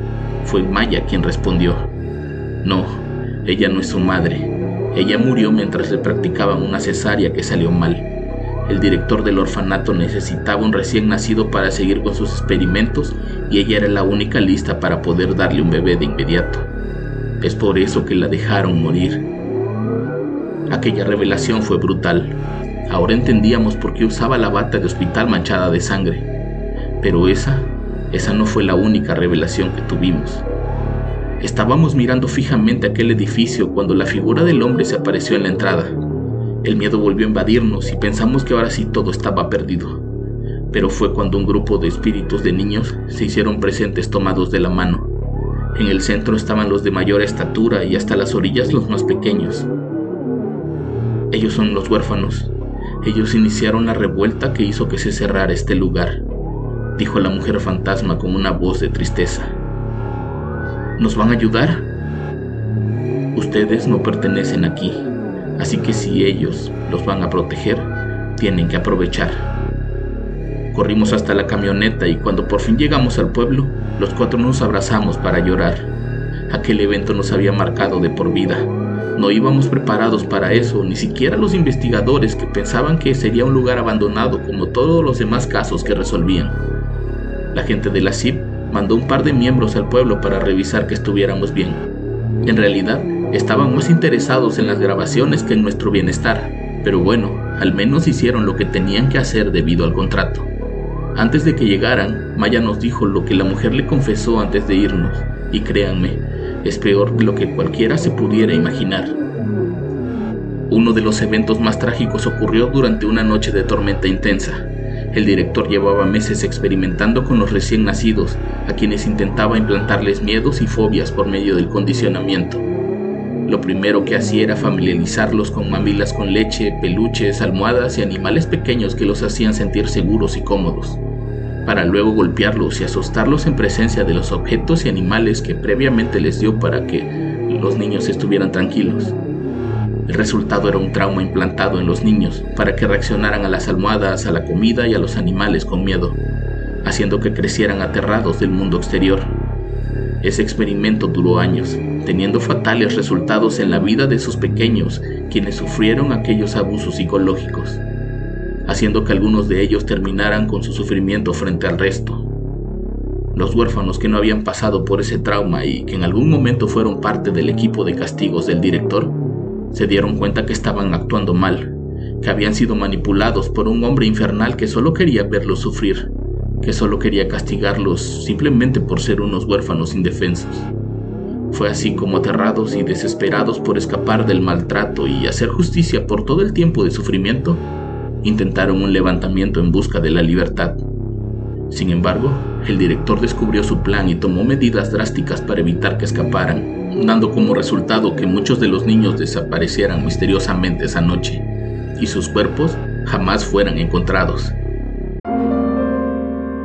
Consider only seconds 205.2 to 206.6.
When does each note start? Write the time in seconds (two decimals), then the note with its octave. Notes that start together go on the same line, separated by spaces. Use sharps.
205.24 D2 C3 G3 A#3 F5
205.51 D5
205.77 C5